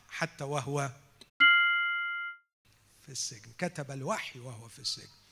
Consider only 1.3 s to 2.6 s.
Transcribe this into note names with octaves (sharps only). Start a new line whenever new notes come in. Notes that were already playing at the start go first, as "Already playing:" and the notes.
F6 C7 F#7